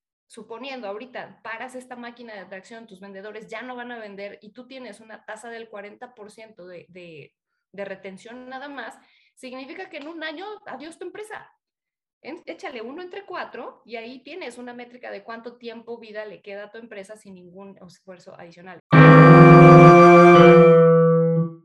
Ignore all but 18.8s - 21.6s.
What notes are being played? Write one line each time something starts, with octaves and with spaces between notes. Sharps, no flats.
D#3 E3 C4 D6
F3
E3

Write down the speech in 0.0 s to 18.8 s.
suponiendo ahorita paras esta máquina de atracción, tus vendedores ya no van a vender y tú tienes una tasa del 40% de, de, retención nada más, significa que en un año, adiós tu empresa. échale uno entre cuatro y ahí tienes una métrica de cuánto tiempo vida le queda a tu empresa sin ningún esfuerzo adicional.